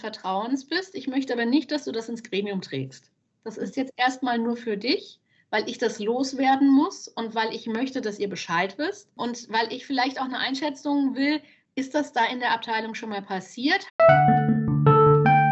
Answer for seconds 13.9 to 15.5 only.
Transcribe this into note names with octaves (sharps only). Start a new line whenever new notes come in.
E5
D3 F#5
A3
A3
D3
D3 A4
D3
A3 G5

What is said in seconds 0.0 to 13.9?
Vertrauens bist. Ich möchte aber nicht, dass du das ins Gremium trägst. Das ist jetzt erstmal nur für dich weil ich das loswerden muss und weil ich möchte, dass ihr Bescheid wisst und weil ich vielleicht auch eine Einschätzung will, ist das da in der Abteilung schon mal passiert?